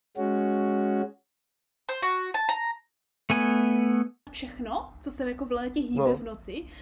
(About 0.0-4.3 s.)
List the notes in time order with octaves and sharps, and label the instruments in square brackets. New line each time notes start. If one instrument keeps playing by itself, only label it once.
[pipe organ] G#3 C#4 F#4
[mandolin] C5
F#4
A5
A#5
[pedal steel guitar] A3 B3 G#5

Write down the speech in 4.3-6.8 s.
všechno, co se jako v létě hýbe No. v noci,